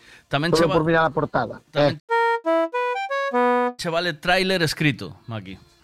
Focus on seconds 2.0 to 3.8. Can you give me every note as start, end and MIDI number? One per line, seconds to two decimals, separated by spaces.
2.10 2.35 70
2.46 2.64 64
2.74 2.93 71
2.95 3.05 79
3.10 3.28 73
3.33 3.67 59